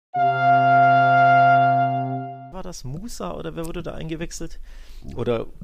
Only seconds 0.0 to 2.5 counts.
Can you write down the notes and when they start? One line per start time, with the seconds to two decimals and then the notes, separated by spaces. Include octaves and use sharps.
0.16 C3 F5